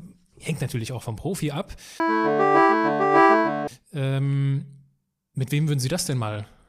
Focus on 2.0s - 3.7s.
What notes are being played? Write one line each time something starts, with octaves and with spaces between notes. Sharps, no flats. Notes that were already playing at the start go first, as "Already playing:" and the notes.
Already playing: E4
A3
D3
G4
E4
A3
D3
G4
E4
A3
D3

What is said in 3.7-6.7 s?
Ähm, mit wem würden Sie das denn mal